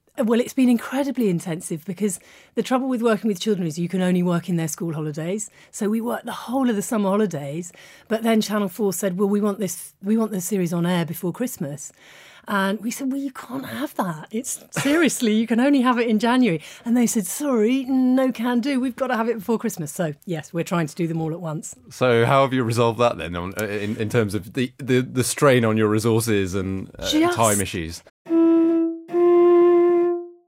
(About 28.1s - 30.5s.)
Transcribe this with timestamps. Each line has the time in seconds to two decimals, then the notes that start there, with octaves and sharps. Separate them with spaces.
28.29 E4
29.13 F4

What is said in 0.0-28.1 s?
Well, it's been incredibly intensive because the trouble with working with children is you can only work in their school holidays. So we worked the whole of the summer holidays, but then Channel Four said, "Well, we want this, we want this series on air before Christmas." And we said, well, you can't have that. It's seriously, you can only have it in January. And they said, sorry, no can do. We've got to have it before Christmas. So, yes, we're trying to do them all at once. So, how have you resolved that then, on, uh, in, in terms of the, the, the strain on your resources and uh, Just- time issues?